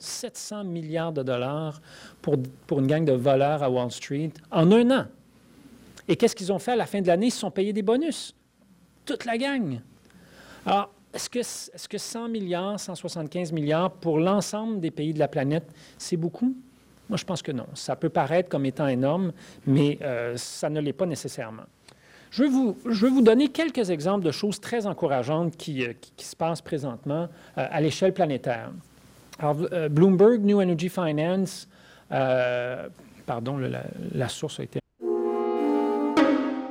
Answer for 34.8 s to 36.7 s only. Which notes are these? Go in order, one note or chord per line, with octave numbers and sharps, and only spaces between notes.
A#3 B3 F4 G#4
D4
C4 C#4 D#4